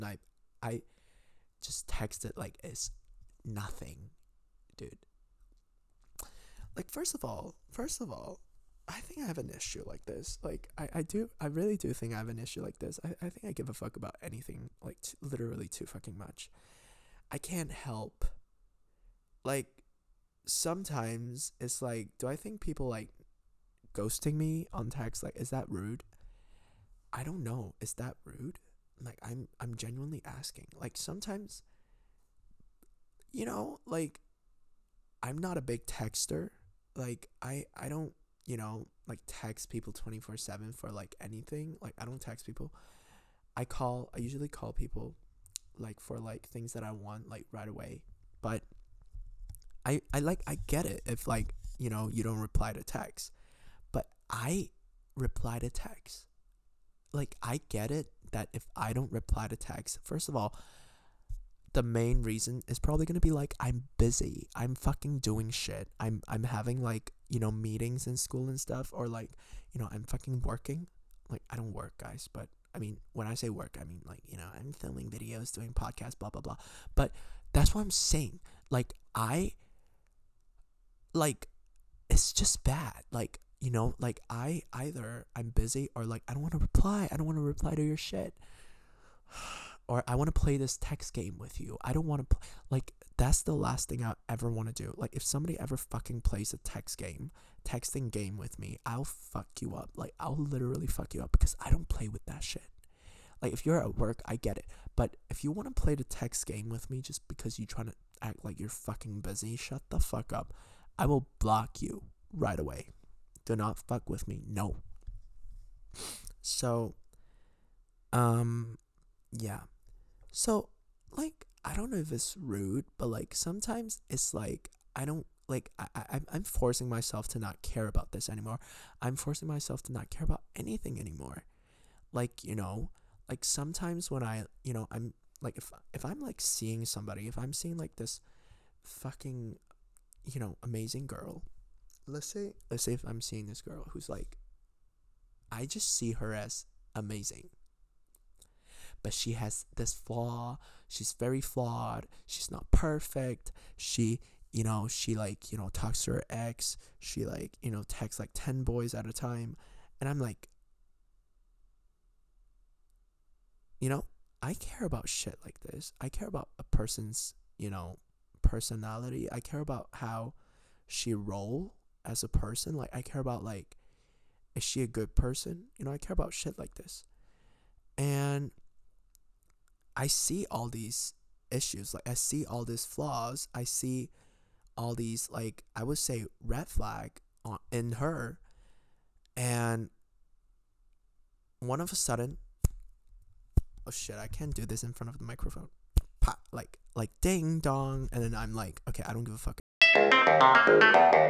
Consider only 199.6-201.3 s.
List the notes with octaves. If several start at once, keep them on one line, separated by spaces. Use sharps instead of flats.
E5
C#2
C4
D#2
C3
A#3
G#1
A3
E2
D#2